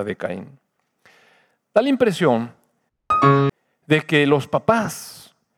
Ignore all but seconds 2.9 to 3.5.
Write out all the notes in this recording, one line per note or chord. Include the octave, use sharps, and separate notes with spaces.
D#6
C#3 C#6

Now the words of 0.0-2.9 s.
de Caín? Da la impresión